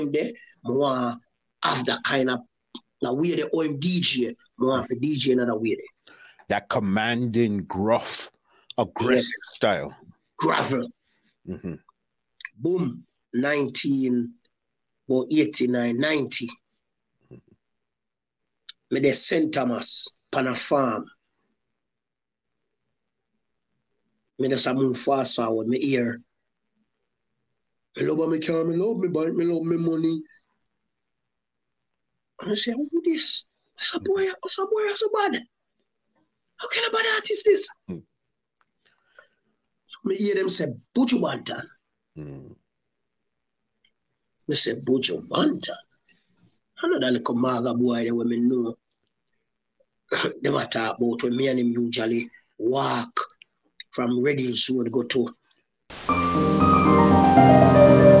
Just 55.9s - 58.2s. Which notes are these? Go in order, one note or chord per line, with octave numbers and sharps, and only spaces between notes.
F2 D6
D#3 G3
F2 D#6
D6
D#3 G3 C6
A#5
F2 G5
G5
C3 D#3 G3 F5
D#5
F2 D#5
D5
C3 D#3 G3 D5
D5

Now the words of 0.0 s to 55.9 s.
him there, more have that kind of the way the OM DJ, more for DJ another way there. That commanding, gruff, aggressive yes. style. Gravel. Mm-hmm. Boom, 19, or 89, 90. Me de St. Thomas, pan farm. Me de sa fast forward, me ear I love my car, I love my bike, I love my money. And I say, who this? What's a boy? What's a boy? What's a bad? How can a bad artist this? Mm. So me hear them say, Buju Banton. Mm. Me say, Buju Banton. Another little maga boy that women know. them a talk about when me and him usually walk from Red Hills Road go to